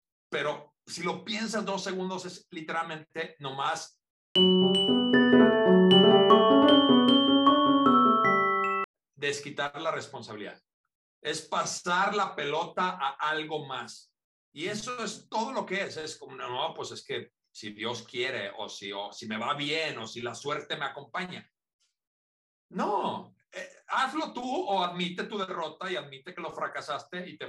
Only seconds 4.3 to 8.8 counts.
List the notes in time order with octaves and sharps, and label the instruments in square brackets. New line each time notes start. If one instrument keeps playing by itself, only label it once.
[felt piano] F#3 [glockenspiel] F#7
[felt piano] G3
[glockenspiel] F#7
[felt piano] B3
[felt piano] B3 [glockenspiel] A6
[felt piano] B3
A3
[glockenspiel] A6
[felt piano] F#3
[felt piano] G3 [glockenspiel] F#7
[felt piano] A3
G3
[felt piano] A3 [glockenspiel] C#6
[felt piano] C#4
D4
[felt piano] C#4 [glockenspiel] G7
[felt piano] B3
[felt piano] C#4 [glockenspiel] G7
[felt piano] C#4
[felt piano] D4 [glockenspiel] C#6
[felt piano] C#4
[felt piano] B3 [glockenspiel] E6
[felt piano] A3
[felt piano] G3 [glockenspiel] B6
[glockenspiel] E7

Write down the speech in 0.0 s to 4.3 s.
Pero si lo piensas dos segundos, es literalmente nomás